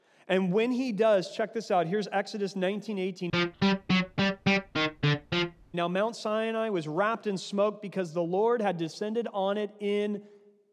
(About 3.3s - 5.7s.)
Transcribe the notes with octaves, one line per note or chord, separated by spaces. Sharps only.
F3
G3
F#3
G3
G3
D#3
D3
F3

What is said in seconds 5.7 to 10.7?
Now, Mount Sinai was wrapped in smoke because the Lord had descended on it in